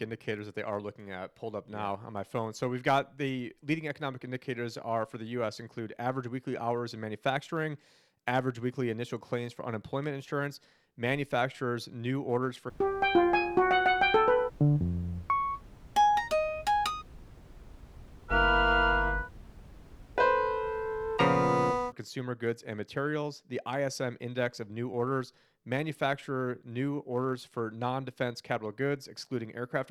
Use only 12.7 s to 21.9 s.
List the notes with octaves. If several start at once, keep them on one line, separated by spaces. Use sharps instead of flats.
G4
G5
F4
G#5
F#4
F#5
F#5
G5
A4
B4
D3
F2
C#6
G#5
A#5
D#5
G#5
D#6
G1 A#3 E4 B4 F6
A4 B4 C5
A#2 C#3 F3 B3 A#5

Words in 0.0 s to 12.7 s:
indicators that they are looking at pulled up now on my phone. So we've got the leading economic indicators are for the U.S. include average weekly hours in manufacturing, average weekly initial claims for unemployment insurance, manufacturers' new orders for